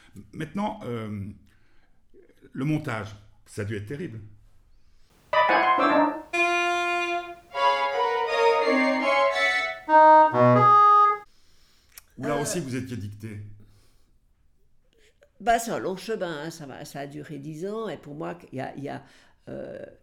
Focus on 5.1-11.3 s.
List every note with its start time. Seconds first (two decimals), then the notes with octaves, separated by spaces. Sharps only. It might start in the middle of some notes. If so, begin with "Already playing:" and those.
5.33 D5 D#5 B5
5.49 E4 C5 F#5 G#5
5.63 C6
5.78 D4 E4 C5 C#5 D6 E6
5.89 D4 D#4 A5
6.34 F4
7.54 G#4 C#5 F5 B5
7.91 A#4 B4 F#5 B5
8.26 A#4 C#5 D#5 F5 D#6
8.61 C4 D#4 C#5 D5 C7
9.01 C#5 E5 G#5 C6 F6 C#7
9.31 E5 F#5 A6 B6 C#7
9.88 D#4
10.33 B2
10.55 G#4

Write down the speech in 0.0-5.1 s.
Maintenant, euh, le montage. Ça a dû être terrible.